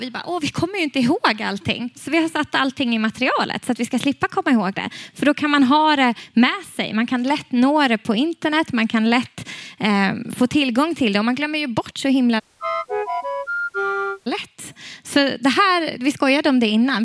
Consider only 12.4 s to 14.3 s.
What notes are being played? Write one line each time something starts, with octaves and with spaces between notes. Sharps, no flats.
E5 C6 D#6 E6
G#4 B4 F#5
F5 F#5 B5
C#5 B5
F6
G4 D6 F6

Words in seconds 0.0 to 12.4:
Och vi bara, åh, vi kommer ju inte ihåg allting. Så vi har satt allting i materialet så att vi ska slippa komma ihåg det. För då kan man ha det med sig. Man kan lätt nå det på internet. Man kan lätt eh, få tillgång till det och man glömmer ju bort så himla